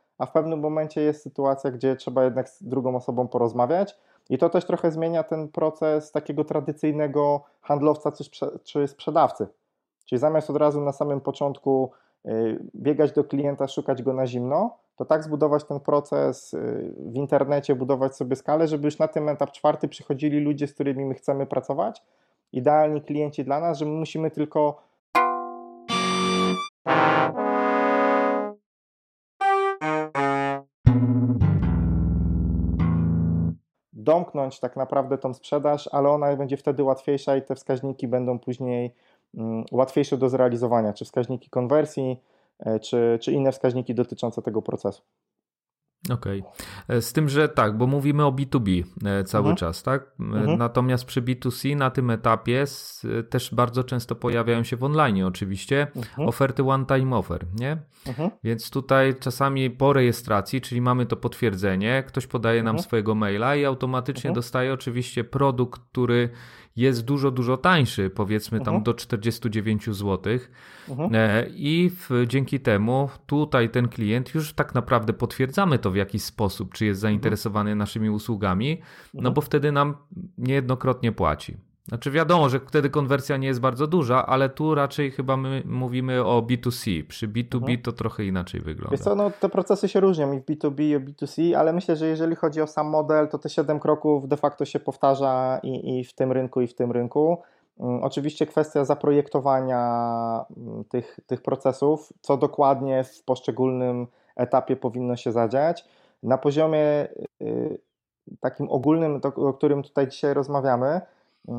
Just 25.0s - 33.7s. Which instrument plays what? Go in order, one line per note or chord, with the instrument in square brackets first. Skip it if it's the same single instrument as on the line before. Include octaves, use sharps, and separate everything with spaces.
[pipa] B3 F4 G4
[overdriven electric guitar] F#3 A#3 [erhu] D6
[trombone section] A2 C3 D#3 E3
G#3 B3 C#4
[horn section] G4
D#3
C#3
[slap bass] A#2 B3 C4
G2 D3 F3 G3
B1 E2 G#2
E2 A2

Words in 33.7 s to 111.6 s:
domknąć tak naprawdę tą sprzedaż, ale ona będzie wtedy łatwiejsza i te wskaźniki będą później mm, łatwiejsze do zrealizowania, czy wskaźniki konwersji, e, czy, czy inne wskaźniki dotyczące tego procesu. Okej. Okay. E, z tym, że tak, bo mówimy o B2B e, cały mhm. czas, tak? E, mhm. Natomiast przy B2C na tym etapie też bardzo często pojawiają się w online oczywiście mhm. oferty one-time offer, nie? Mhm. Więc tutaj czasami po rejestracji, czyli mamy to potwierdzenie, ktoś podaje nam mhm. swojego maila i automatycznie mhm. dostaje oczywiście produkt, który jest dużo, dużo tańszy, powiedzmy tam do 49 zł. I w, dzięki temu tutaj ten klient już tak naprawdę potwierdzamy to w jakiś sposób, czy jest zainteresowany naszymi usługami, no mhm. bo wtedy nam niejednokrotnie płaci. Znaczy wiadomo, że wtedy konwersja nie jest bardzo duża, ale tu raczej chyba my mówimy o B2C. Przy B2B mhm. to trochę inaczej wygląda. Wiesz co, no te procesy się różnią i w B2B i w B2C, ale myślę, że jeżeli chodzi o sam model, to te 7 kroków de facto się powtarza i, i w tym rynku, i w tym rynku. Mm, oczywiście kwestia zaprojektowania mm, tych, tych procesów, co dokładnie w poszczególnym etapie powinno się zadziać. na poziomie takim ogólnym, o którym tutaj dzisiaj rozmawiamy,